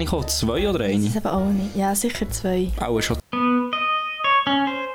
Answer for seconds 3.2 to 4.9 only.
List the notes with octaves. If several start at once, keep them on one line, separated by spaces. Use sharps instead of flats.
B3
D#5
C#5
C#4
C5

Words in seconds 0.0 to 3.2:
Ich auch? Zwei oder Das eine? ist aber auch nicht. Ja, sicher zwei. Auch schon